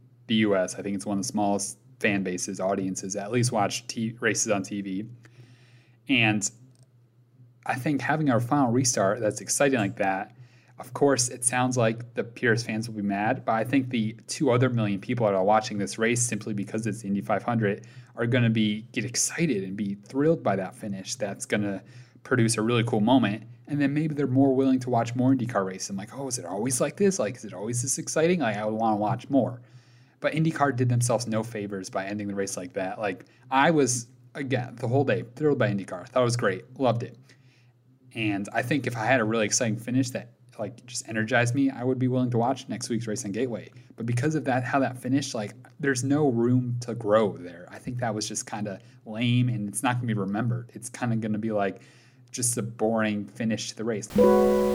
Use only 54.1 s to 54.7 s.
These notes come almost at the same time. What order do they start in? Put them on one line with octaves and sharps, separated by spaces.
G#3 B4 C#5 F#4